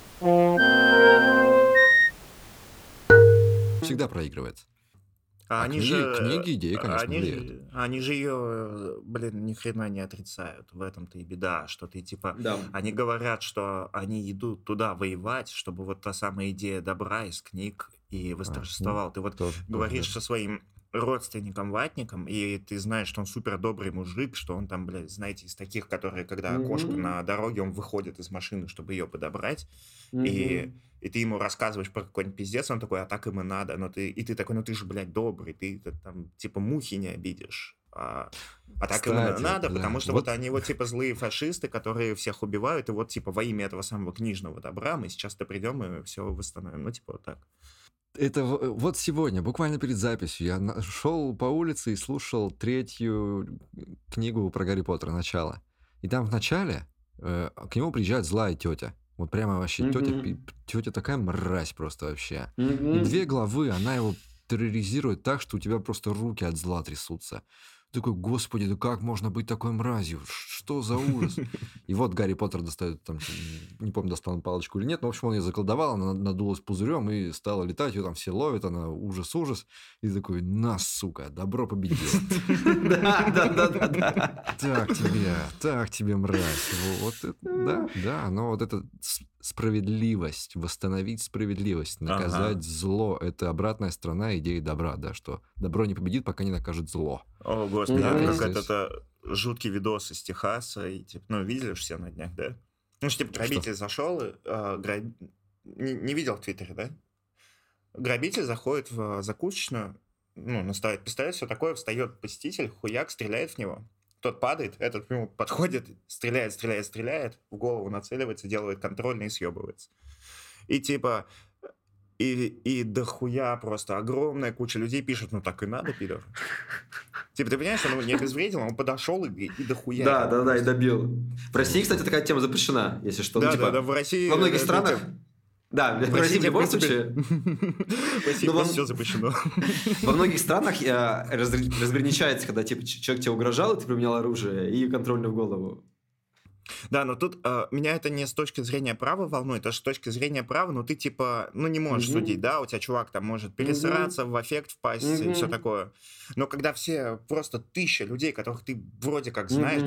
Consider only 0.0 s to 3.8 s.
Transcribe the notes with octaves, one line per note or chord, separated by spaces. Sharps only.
F3
B2 A#3 C4 G6
A#4
C5
A#6
G#2 A#4 F#6